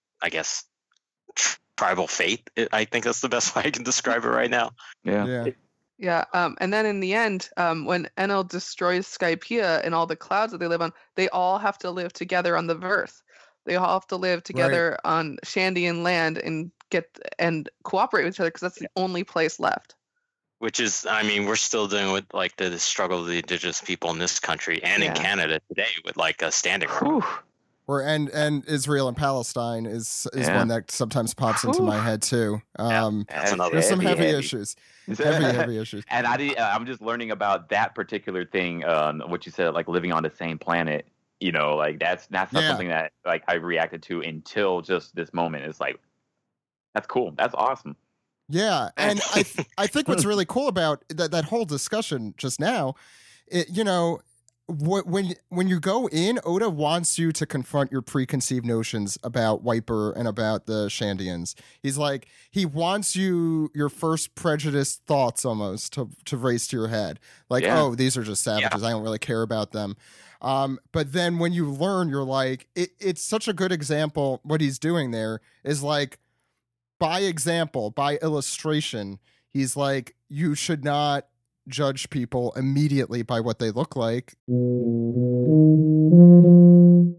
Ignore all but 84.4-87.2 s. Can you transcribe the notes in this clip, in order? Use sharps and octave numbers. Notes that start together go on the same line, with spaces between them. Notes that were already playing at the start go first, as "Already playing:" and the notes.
B2
A#2
B2
D#3
D#3
F3
F3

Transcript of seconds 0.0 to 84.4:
I guess tribal faith. I think that's the best way I can describe it right now. Yeah. Yeah. Yeah, um, and then in the end, um, when Enel destroys Skypiea and all the clouds that they live on, they all have to live together on the Vearth. They all have to live together right. on Shandian land and get and cooperate with each other because that's the only place left. Which is, I mean, we're still dealing with like the, the struggle of the indigenous people in this country and yeah. in Canada today with like a standing. Whew or and and Israel and Palestine is is yeah. one that sometimes pops into my head too. Um, yeah, there's some heavy, heavy, issues, heavy heavy issues. And I did, I'm just learning about that particular thing. Um, what you said, like living on the same planet. You know, like that's that's not yeah. something that like I reacted to until just this moment. It's like that's cool. That's awesome. Yeah, and I th- I think what's really cool about that that whole discussion just now, it, you know, when when you go in, Oda wants you to confront your preconceived notions about Wiper and about the Shandians. He's like he wants you your first prejudiced thoughts almost to to race to your head, like yeah. oh these are just savages. Yeah. I don't really care about them. Um, but then when you learn, you're like it, it's such a good example. What he's doing there is like by example, by illustration. He's like you should not judge people immediately by what they look like.